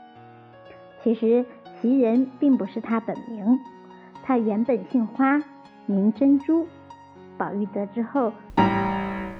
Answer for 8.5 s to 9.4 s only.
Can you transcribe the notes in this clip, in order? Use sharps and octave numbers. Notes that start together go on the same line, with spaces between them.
A1 G3 A#5